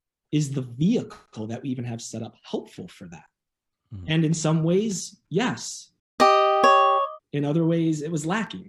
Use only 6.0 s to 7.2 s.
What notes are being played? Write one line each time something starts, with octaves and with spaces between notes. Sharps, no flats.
G4 D#5
C#5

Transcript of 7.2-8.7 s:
In other ways it was lacking.